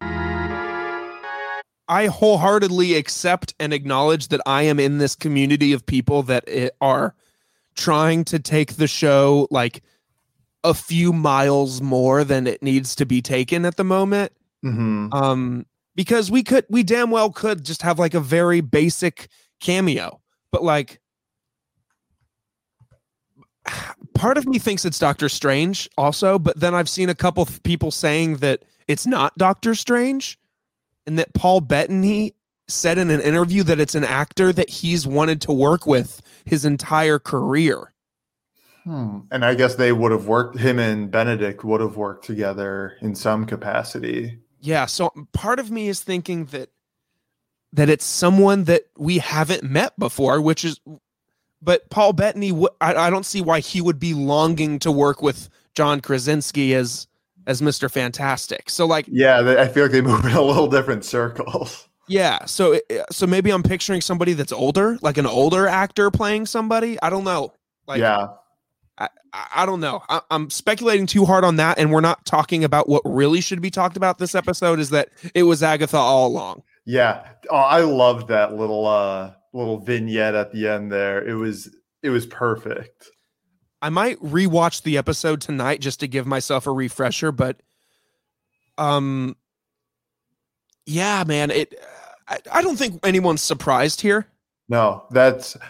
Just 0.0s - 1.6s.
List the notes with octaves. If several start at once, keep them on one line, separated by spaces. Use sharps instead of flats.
E2 G#3 F4 A#5 B5
F4 G#4 A4 D5 B5
D#6
G#4 C#5 F#5 G#5 A#5